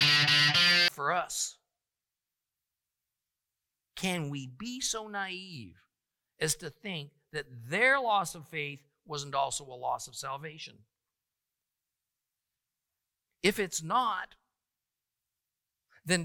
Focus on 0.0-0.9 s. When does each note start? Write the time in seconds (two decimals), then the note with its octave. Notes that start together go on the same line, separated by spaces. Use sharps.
0.01 D3
0.28 D3
0.55 F3